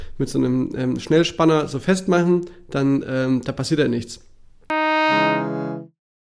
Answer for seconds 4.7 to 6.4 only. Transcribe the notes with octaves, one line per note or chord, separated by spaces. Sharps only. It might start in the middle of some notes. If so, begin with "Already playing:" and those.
Already playing: D#4
C#3 E3 G#3